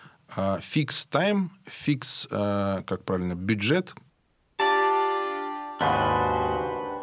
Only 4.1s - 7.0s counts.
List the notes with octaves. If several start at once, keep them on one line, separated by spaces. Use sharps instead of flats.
D4 F4 G4 D5 A5
D#2 G#2 C#3 D4 F#4 G4 B4 C5